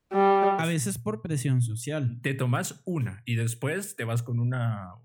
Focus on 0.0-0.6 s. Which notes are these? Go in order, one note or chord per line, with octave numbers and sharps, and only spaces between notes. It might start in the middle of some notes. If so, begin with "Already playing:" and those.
G3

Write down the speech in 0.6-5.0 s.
A veces por presión social. Te tomas una y después te vas con una,